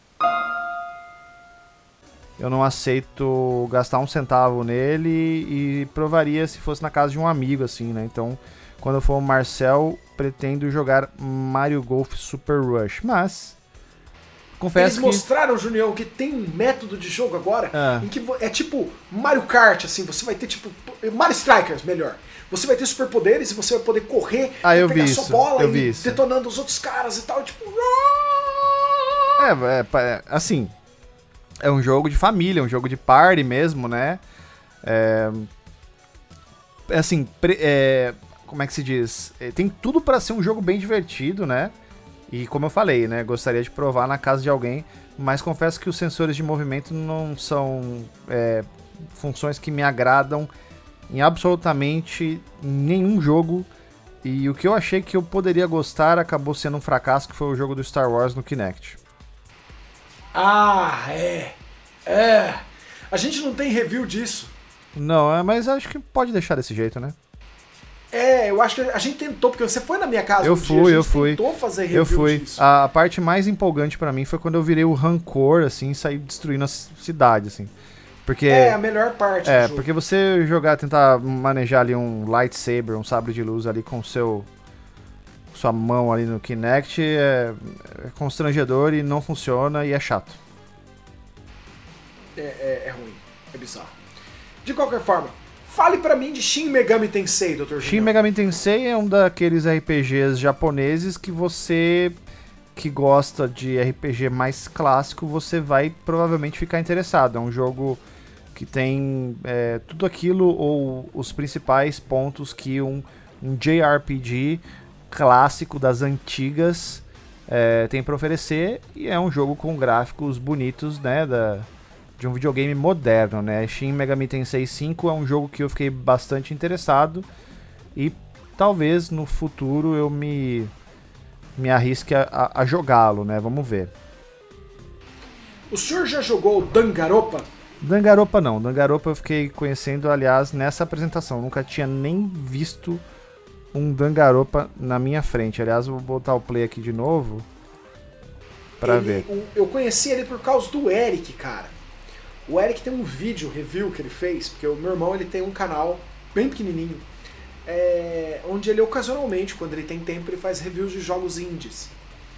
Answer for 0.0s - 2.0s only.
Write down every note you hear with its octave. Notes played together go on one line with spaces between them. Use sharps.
F5 D#6